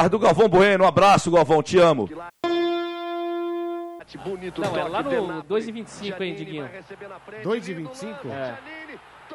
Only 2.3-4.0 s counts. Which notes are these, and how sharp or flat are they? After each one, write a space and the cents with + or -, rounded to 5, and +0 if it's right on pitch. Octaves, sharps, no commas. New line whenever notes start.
F4 -30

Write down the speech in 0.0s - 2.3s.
Ah, do Galvão Bueno, um abraço, Galvão, te amo.